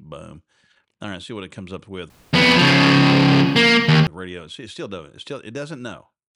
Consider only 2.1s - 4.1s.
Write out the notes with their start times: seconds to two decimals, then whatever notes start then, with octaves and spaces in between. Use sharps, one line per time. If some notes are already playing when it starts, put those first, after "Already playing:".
2.33 F2 B3
2.57 C#3 F3
3.56 A#3
3.88 D#2